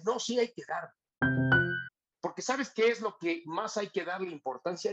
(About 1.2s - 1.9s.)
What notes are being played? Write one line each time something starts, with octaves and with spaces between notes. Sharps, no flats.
C3 G6
C3
F3 F#6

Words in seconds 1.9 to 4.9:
Porque ¿sabes qué es lo que más hay que darle importancia?